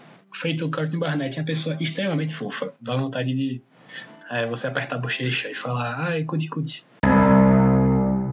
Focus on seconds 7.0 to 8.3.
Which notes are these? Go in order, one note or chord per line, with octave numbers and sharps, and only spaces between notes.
C2